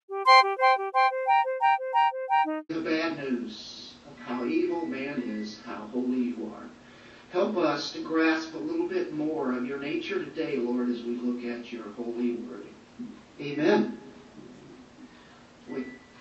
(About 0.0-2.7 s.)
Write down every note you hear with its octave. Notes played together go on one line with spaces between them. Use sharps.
G4
C5 G5 C6
G4
C5 G5 C6
G4
C5 G5 C6
C5
G5 A#5
C5
G5 A#5
C5
G5 A#5
C5
G5 A#5
D#4